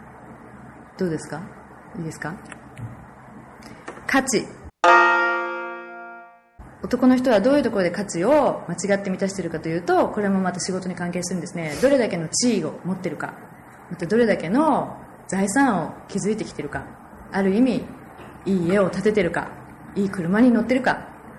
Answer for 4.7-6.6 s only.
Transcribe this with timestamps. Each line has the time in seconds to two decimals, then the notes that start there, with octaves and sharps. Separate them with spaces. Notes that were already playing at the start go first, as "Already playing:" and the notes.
4.84 F3 A#3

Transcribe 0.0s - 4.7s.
どうですか？いいですか？価値。